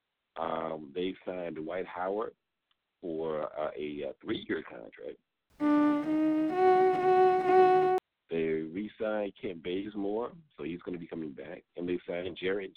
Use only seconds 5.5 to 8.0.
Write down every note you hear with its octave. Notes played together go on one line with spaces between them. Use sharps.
D4
D#4
F#4
F#4
F#4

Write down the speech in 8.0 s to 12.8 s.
They re-signed Kent Bazemore, so he's going to be coming back, and they signed Jarrett